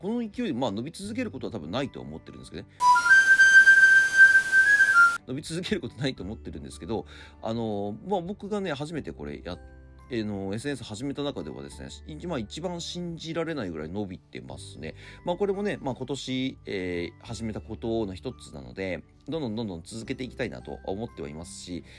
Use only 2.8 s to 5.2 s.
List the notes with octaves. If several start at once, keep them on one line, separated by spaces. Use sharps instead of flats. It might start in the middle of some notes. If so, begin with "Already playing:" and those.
B5
F6
G6
G6
G6
G6
G6
G6
G#6
G6
F6